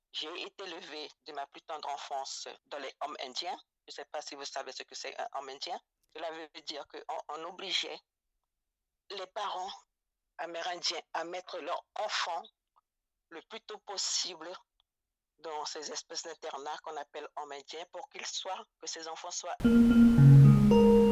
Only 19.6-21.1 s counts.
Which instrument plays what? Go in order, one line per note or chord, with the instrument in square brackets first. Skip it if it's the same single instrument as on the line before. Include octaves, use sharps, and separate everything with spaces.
[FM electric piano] A#3
A#3
C#3
G#3
A#4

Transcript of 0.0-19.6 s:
J'ai été élevé de ma plus tendre enfance dans les hommes indiens. Je ne sais pas si vous savez ce que c'est un homme indien. Cela veut dire qu'on on obligeait les parents amérindiens à mettre leurs enfants le plus tôt possible dans ces espèces d'internats qu'on appelle hommes indiens pour qu'ils soient, que ces enfants soient